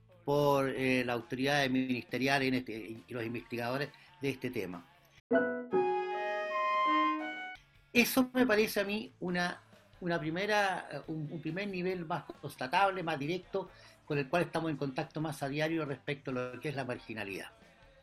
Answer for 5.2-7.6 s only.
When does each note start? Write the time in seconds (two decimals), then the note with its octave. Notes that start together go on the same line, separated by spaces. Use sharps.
5.31 B3 E5 F#6
5.73 F#3 G#4 G#5
6.14 D#5
6.52 C6
6.89 D#4
7.20 F#5